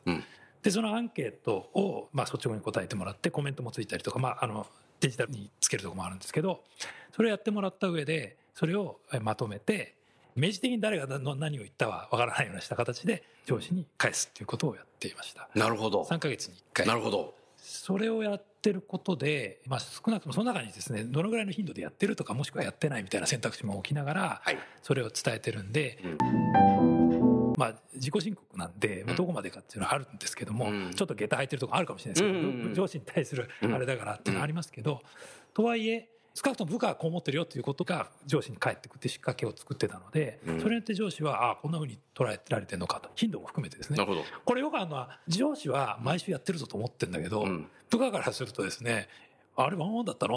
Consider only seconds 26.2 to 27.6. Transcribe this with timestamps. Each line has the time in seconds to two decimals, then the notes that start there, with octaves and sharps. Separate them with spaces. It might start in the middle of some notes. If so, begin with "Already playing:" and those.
Already playing: B1 A5
26.33 A2 E3
26.54 G2 G5
26.77 E3 B3 E4
26.99 E2
27.20 B2 A3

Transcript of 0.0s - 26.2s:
うん。で、そのアンケートを、まあ、率直に答えてもらって、コメントもついたりとか、まあ、あの、デジタルにつけるところもあるんですけど、それをやってもらった上で、それをえまとめて、明示的に誰が何何を言ったはわからないようなした形で、上司に返すっていうことをやっていました。なるほど。3ヶ月に1回。なるほど。それをやってることで、まあ、少なくともその中にですね、どのぐらいの頻度でやってるとか、もしくはやってないみたいな選択肢も起きながらはい、それを伝えてるんで、うん。